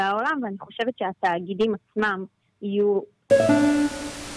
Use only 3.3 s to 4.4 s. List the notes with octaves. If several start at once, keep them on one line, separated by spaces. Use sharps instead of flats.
C#5
E5
D4